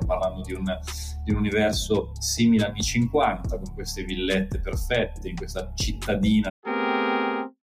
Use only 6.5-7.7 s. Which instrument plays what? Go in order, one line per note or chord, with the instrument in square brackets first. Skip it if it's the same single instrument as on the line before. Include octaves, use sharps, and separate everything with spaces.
[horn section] A3 B3 C4 G4 G#4 A#4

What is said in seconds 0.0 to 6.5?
parlando di un, di un universo simile anni 50, con queste villette perfette, in questa cittadina